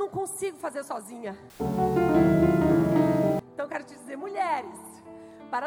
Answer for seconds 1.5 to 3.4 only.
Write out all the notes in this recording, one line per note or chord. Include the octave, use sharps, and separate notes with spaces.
D2 C#3 F#3 A3 A4
F#4
F4
D#4
E1 D#2 D#3 F#3 E4
F4
D#4
F#2 C#3 E3 A3 E4
E4
D#4
G3